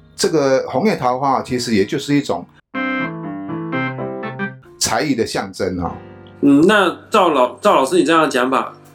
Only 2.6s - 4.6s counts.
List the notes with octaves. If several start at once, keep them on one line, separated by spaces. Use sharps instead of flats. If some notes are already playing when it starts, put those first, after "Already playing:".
G2 C4
E3 A3 E4
G2
E3 A3 E4
C3 C4
G3 C4 E4
C3 A3
G3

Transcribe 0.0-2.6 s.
这个红叶桃花其实也就是一种